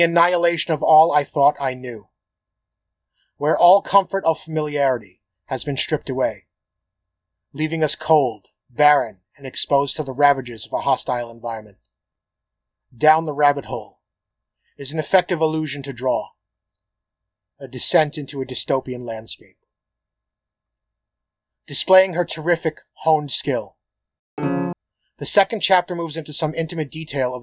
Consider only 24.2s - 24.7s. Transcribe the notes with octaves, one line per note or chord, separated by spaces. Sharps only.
D3
C#3 F3